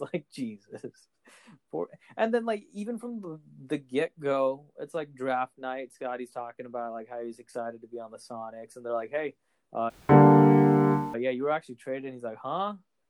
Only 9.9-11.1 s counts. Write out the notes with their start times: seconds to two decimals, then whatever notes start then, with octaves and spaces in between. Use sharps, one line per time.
10.09 D3 G3 A#3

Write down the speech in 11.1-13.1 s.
yeah, you were actually traded." And he's like, "Huh?